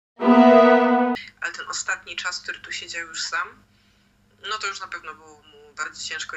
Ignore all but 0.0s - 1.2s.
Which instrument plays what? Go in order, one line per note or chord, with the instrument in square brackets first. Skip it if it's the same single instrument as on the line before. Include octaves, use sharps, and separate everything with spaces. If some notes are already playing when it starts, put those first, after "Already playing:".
[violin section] A#3 E5 [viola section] B3